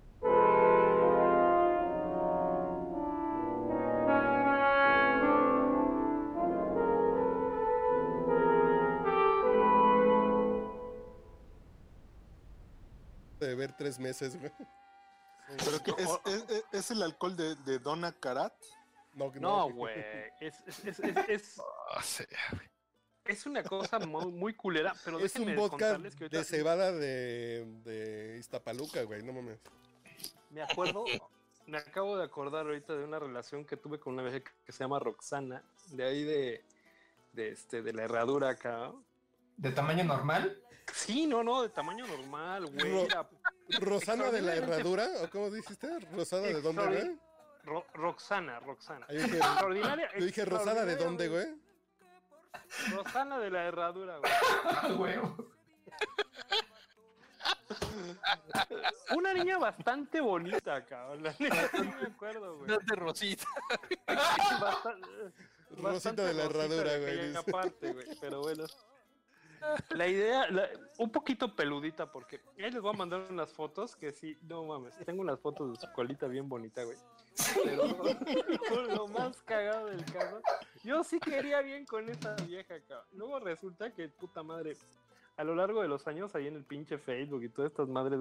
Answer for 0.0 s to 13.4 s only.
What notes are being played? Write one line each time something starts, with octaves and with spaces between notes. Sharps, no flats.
C3 F3 G#3 C4 A4 B4
D#4 F4
F2 C#3 F#3 D#4 F4
D4 E4
A#2 G3 B3
C#4 D#4
C#4
C#4
C3 E3 A3
C4 D4
D4 E4
F#2 C#3 E3 A3 C4 D#4 F4
G#4 A#4
A4 B4
A4 B4
E2 C3 F3
G#4 A#4
G4 A4
G#2 F3 A3 C4 A4 B4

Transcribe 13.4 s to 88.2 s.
de beber tres meses, güey. Pero que es, es- es- es el alcohol de, de Donna Karat. No, No, güey. Es, es, es una cosa muy, muy culera, pero Es un que ahorita de cebada de, de Iztapaluca, güey, no mames. me acuerdo, me acabo de acordar ahorita de una relación que tuve con una vieja que se llama Roxana, de ahí de, de este, de la herradura acá. ¿De tamaño normal? Sí, no, no, de tamaño normal, güey. Ro- ¿Rosana de la herradura? ¿O cómo dijiste? ¿Rosada de dónde, güey? Ro- Roxana, Roxana. Dije, Extraordinaria. yo dije, ¿Rosada de dónde, güey? Rosana de la herradura, güey. Una niña bastante bonita, cabrón. La neta, sí me acuerdo, güey. de Rosita. Bastante, Rosita de la herradura, güey. Aparte, güey, pero bueno. La idea, la- un poquito peludita, porque ahí les voy a mandar unas fotos que sí, no mames, tengo unas fotos de su colita bien bonita, güey. Pero lo más cagado del caso, yo sí quería bien con esa vieja, cabrón. Luego resulta que, puta madre, a lo largo de los años, ahí en el pinche Facebook y todas estas madres,